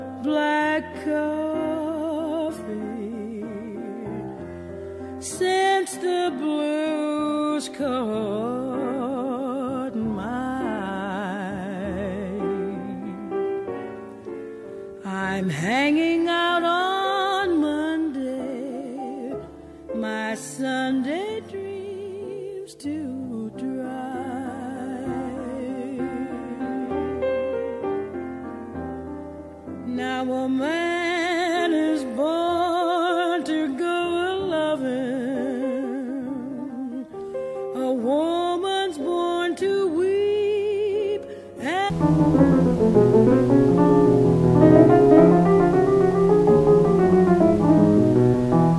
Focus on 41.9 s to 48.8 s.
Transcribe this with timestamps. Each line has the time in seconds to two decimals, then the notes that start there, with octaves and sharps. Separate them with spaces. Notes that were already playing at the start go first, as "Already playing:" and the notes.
Already playing: E2
42.01 D#3 D4
42.19 E2 D4
42.34 C4
42.38 F2 C#4
42.52 C4
42.56 F3
42.65 B3
42.76 F2 A3
42.94 B2 G#3
43.13 B2 A3
43.27 B3
43.31 B2 C4
43.50 C#3 C#4
43.69 F3
43.78 D4
43.87 C#3
44.05 B2
44.24 E2
44.43 B2
44.55 D4
44.61 C#3 D#4
44.71 D#4
44.76 E4
44.80 C#3
44.89 F4
44.99 C#3
45.11 D#4
45.17 F3 E4
45.31 F4
45.36 F3
45.45 G4
45.55 D3 F4
45.73 C3 F#4
45.87 G4
45.92 F3
46.01 F#4
46.11 F3 G4
46.29 D3 G#4
46.47 D#2 G#4
46.66 F3 G#4
46.84 F3 G4
46.99 F#4
47.03 F#2
47.12 F#4
47.22 F3
47.27 F4
47.40 G#2 E4
47.60 E3 D4
47.69 D#4
47.77 G#2
47.97 B2
48.15 B2
48.34 B2
48.52 E3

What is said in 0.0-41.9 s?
black coffee since the blues caught my I'm hanging out on